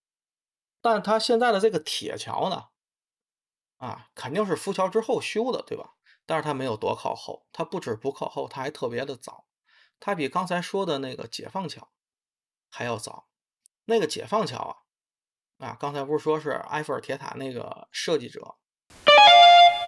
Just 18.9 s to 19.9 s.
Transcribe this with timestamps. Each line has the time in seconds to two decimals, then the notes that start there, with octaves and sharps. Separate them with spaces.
19.08 D5
19.18 G#5
19.27 F5